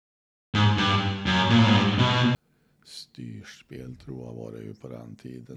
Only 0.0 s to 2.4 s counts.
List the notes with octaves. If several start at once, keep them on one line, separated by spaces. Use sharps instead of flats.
G#2
G2
F#2
A#2
A2
G#2
G2
B2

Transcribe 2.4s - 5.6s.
styrspel tror jag var det ju på den tiden.